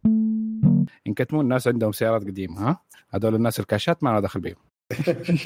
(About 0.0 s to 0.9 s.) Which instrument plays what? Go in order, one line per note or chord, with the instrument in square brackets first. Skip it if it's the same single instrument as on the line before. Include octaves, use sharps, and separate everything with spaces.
[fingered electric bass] A3
D3 F#3 A#3